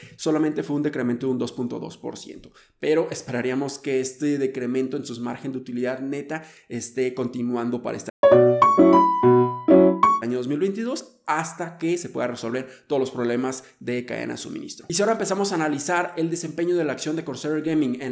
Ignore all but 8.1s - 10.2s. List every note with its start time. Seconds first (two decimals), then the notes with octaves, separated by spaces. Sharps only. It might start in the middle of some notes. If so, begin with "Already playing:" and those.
8.23 C#5
8.31 B2 D5
8.62 C#6
8.77 F#3 C#4 E4
8.93 B5
9.23 B2
9.68 F#3 C#4 E4
10.03 C#6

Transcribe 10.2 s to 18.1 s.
año 2022 hasta que se pueda resolver todos los problemas de cadena de suministro. Y si ahora empezamos a analizar el desempeño de la acción de Corsair Gaming en